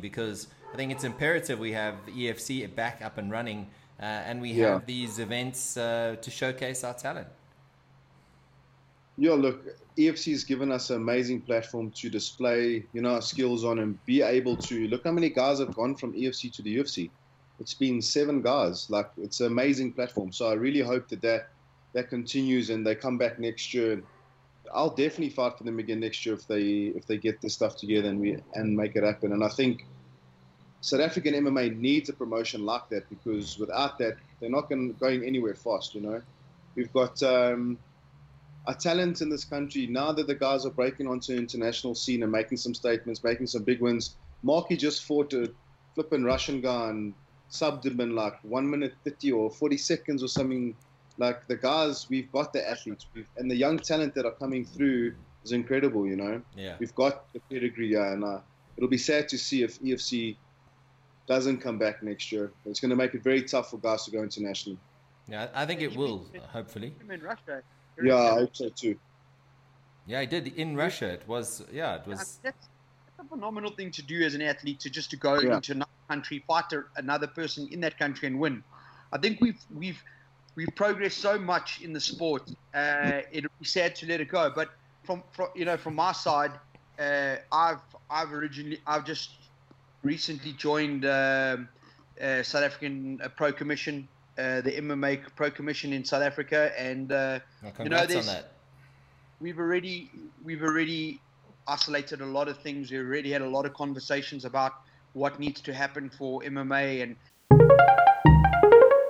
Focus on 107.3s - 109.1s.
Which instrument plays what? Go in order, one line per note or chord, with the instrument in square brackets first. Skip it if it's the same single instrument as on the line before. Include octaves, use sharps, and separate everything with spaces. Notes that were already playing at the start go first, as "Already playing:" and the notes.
[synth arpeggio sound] C#2 C3 D#3 G#4
A#4
C#5
F5
G5
F5
G5
C#2 C3 D#3 A#5
G5
F5
G#4
A#4
C5
C#5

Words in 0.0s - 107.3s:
Because I think it's imperative we have the EFC back up and running, and we Yeah. have these events uh, to showcase our talent. Yeah, look, EFC has given us an amazing platform to display, you know, our skills on and be able to look how many guys have gone from EFC to the UFC. It's been seven guys. Like it's an amazing platform. So I really hope that that, that continues and they come back next year. I'll definitely fight for them again next year if they if they get this stuff together and we and make it happen. And I think South African MMA needs a promotion like that because without that, they're not going, going anywhere fast. You know, we've got um, a talent in this country now that the guys are breaking onto the international scene and making some statements, making some big wins. Marky just fought a flipping Russian guy and subbed him in like one minute thirty or forty seconds or something. Like the guys, we've got the athletes, we've, and the young talent that are coming through is incredible. You know, Yeah. we've got the pedigree, yeah, and uh, it'll be sad to see if EFC doesn't come back next year. It's going to make it very tough for guys to go international. Yeah, I think it will, hopefully. In Russia. Yeah, I hope so too. Yeah, I did in Russia. It was yeah, it was that's, that's a phenomenal thing to do as an athlete to just to go Yeah. into another country, fight another person in that country and win. I think we've we've we've progressed so much in the sport. Uh, it'd be sad to let it go. But from, from you know from my side, uh, I've I've originally I've just recently joined um, uh, South African uh, Pro Commission, uh, the MMA Pro Commission in South Africa, and uh, well, you know that. we've already we've already isolated a lot of things. We already had a lot of conversations about what needs to happen for MMA and